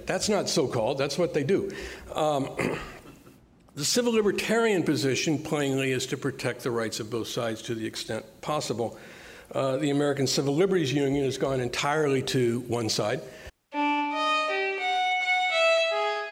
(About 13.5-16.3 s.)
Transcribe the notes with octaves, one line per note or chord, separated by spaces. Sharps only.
D4
D#5
G4
F#5
F#5
E5
G#4